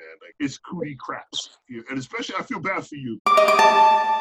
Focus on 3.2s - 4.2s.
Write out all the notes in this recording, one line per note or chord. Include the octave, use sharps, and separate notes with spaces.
D6
D#5
D6
A5